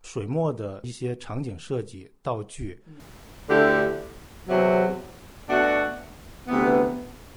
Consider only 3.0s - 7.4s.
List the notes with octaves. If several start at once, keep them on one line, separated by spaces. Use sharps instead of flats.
D2 D3 A3 E4 G4
E2 C3 F#3
B2 A3 D4 F#4
D2 C3 E3 B3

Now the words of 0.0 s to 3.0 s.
水墨的一些场景设计、道具，